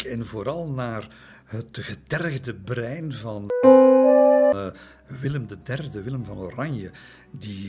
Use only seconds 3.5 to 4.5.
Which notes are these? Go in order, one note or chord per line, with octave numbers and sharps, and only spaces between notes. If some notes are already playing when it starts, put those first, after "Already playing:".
Already playing: B4
C4 G#5
D5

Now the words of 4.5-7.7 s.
uh, Willem III, Willem van Oranje, die,